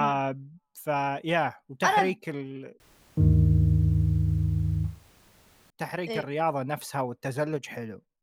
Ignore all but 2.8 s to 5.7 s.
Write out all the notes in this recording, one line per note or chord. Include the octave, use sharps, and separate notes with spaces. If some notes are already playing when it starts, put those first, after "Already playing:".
D2 G2 D#3